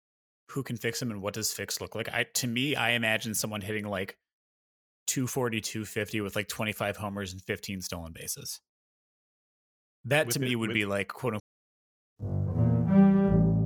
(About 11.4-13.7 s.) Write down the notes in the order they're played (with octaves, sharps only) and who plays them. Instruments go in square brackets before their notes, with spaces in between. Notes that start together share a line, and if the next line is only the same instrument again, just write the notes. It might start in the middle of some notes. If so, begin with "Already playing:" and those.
[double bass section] G1
E2 A#2
G3
A1